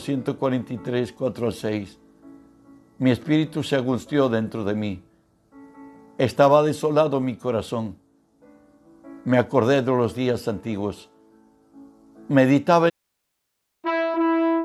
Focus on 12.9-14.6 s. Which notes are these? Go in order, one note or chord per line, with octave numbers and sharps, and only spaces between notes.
E4
E4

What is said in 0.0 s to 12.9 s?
143, 4 al 6. Mi espíritu se angustió dentro de mí. Estaba desolado mi corazón. Me acordé de los días antiguos. Meditaba